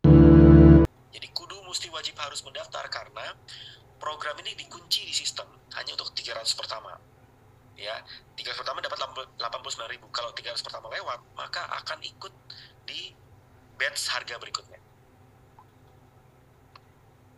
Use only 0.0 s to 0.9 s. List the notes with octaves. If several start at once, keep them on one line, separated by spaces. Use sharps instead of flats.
D2 E3